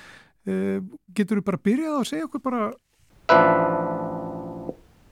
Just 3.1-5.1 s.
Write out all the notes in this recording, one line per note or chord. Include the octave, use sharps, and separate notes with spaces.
A1 F3 D4 B4 E5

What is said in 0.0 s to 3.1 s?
Getur þú bara byrjað að segja okkur bara